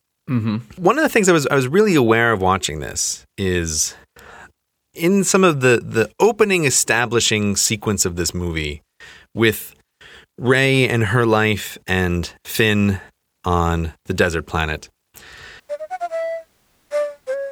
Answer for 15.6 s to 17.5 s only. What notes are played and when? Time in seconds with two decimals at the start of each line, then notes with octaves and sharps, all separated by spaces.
15.69 D5
15.80 D#5
15.90 F#5
16.00 F5
16.11 E5
16.92 D5
17.27 C5
17.33 C#5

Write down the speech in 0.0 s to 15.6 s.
Mm-hmm. One of the things I was I was really aware of watching this is in some of the the opening establishing sequence of this movie with Rey and her life and Finn on the desert planet.